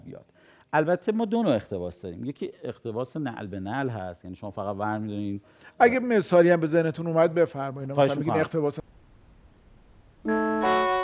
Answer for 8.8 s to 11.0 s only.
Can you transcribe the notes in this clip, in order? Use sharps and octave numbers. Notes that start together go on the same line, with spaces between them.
A3 D#4 G#6
F#4 C#5 F#5 B5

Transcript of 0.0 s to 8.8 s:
بیاد. البته ما دو نوع اقتباس داریم. یکی اقتباس نعل به نعل هست یعنی شما فقط ور می‌دارین اگه مثالی هم به ذهنتون اومد بفرمایید مثلا بگین می‌کنم. اقتباس